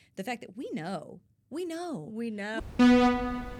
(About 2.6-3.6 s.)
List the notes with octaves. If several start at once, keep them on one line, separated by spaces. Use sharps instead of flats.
B3